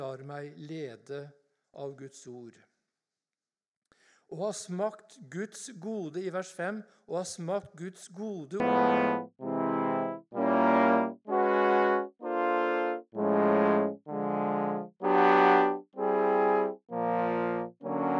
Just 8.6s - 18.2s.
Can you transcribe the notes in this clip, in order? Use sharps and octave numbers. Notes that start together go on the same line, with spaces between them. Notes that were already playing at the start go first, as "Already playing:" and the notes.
Already playing: A2 F3 G#3 B3
C3 E3 G#3 C4 E4
A#2 G3 A#3 C#4 E4
G#3 C#4 F#4 B4
A#3 D4 F4 A4 C5
A2 F3 G#3 C#4
D3 F3 G#3
F#3 B3 D4 G4
G3 C4 E4 G#4
A#2 F3 A#3
D3 F#3 A#3 C#4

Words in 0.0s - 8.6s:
lar meg lede av Guds ord. Å ha smakt Guds gode i vers 5, å ha smakt Guds gode